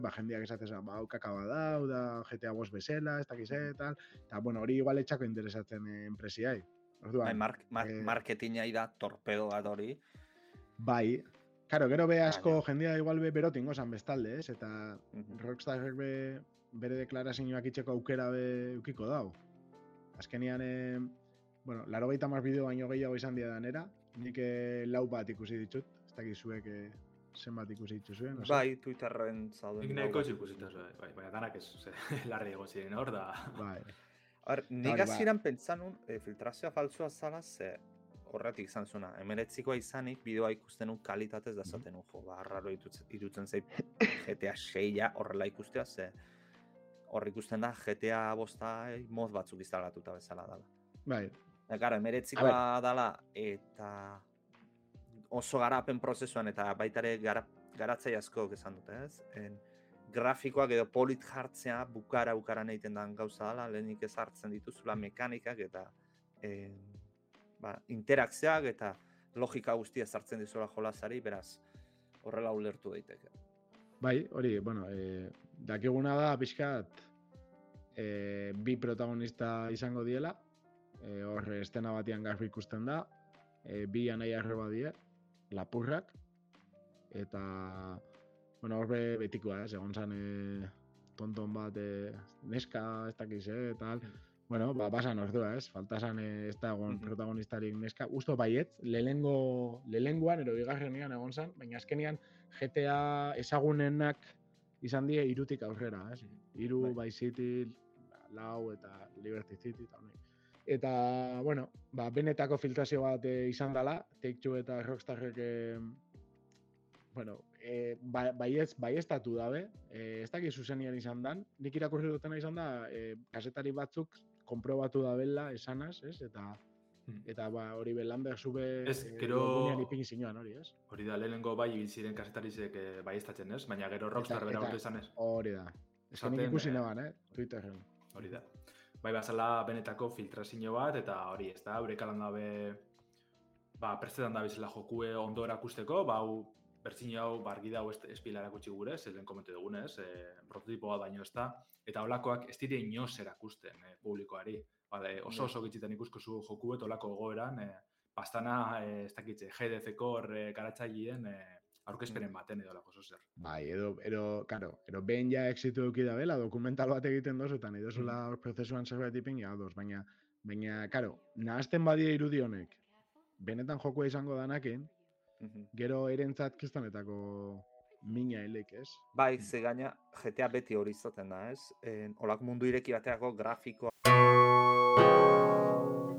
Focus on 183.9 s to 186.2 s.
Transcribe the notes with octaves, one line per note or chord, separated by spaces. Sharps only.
B2 C#6
C#3 F3 G#3 G5